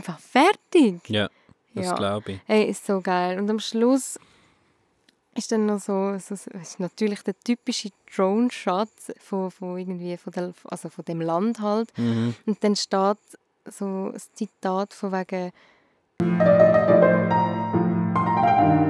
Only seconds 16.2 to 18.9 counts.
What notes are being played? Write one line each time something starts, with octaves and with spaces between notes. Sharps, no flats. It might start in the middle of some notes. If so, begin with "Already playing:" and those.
Already playing: A2 F3
D#5
D5
D#5
D#5
A2 F3 D5
C5
A#5
A2 F3
C6
A#5
G5
F5
G5
G2 D#3 F5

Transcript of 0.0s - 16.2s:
einfach fertig. Ja, das Ja. glaube ich. Hey, ist so geil. Und am Schluss ist dann noch so, so es ist natürlich der typische Drone-Shot von, von, irgendwie von, der, also von dem Land halt. Mhm. Und dann steht so ein Zitat von wegen,